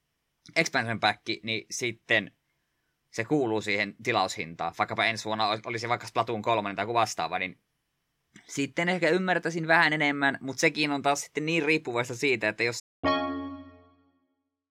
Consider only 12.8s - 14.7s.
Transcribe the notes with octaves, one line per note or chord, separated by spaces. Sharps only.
F2 C#4 D#5 G#5 C#6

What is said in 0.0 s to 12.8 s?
expansion pack, niin sitten se kuuluu siihen tilaushintaan. Vaikkapa ensi vuonna olisi vaikka Splatoon 3 tai joku vastaava, niin sitten ehkä ymmärtäisin vähän enemmän, mutta sekin on taas sitten niin riippuvaista siitä, että jos